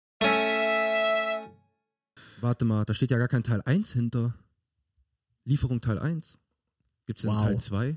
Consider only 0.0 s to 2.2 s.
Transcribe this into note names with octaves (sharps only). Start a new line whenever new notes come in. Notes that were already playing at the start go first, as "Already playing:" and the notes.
A3 C#4 E5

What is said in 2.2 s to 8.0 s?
Warte mal, da steht ja gar kein Teil 1 hinter. Lieferung Teil 1. Gibt's denn Teil 2?